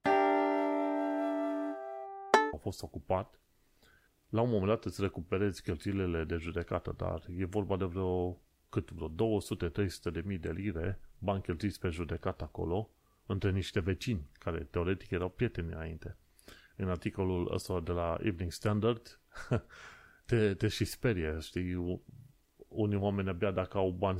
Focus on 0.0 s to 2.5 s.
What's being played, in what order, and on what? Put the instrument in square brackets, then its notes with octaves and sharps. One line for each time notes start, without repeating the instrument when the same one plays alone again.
[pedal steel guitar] D4 A#4 [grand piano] G4 [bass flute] E5
[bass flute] D4 [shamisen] A4